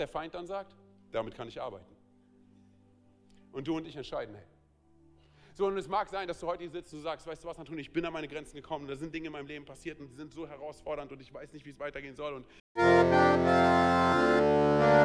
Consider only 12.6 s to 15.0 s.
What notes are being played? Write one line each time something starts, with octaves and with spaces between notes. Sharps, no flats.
F2 C3 F4 A#4
D4 G4
C4 F4
D2 D3
A#3 D4